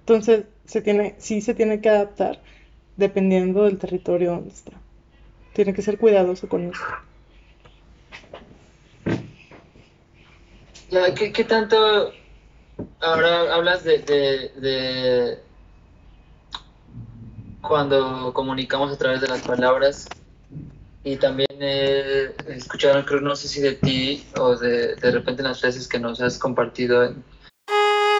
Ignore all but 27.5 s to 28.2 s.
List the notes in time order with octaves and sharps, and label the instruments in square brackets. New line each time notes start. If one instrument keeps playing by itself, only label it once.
[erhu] G#4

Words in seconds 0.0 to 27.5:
Entonces, se sí se tiene que adaptar dependiendo del territorio donde está. Tiene que ser cuidadoso con eso. ¿Qué, tanto ahora hablas de, de cuando comunicamos a través de las palabras y también he escuchado, creo, no sé si de ti o de, de repente en las frases que nos has compartido en,